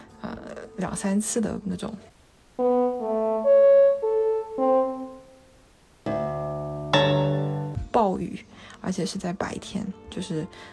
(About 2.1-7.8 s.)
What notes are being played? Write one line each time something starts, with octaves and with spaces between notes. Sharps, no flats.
B3
A3
C#5
A4
C4
D2
G2 D3 C#5 A5 A#5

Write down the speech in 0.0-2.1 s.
呃两三次的那种